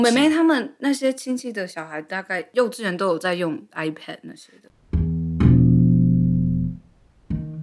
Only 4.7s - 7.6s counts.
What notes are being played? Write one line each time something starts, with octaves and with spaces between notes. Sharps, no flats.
E2
E1 F3
D#3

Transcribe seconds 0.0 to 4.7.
我妹妹他们那些亲戚的小孩，大概幼稚园都有在用 iPad 那些的。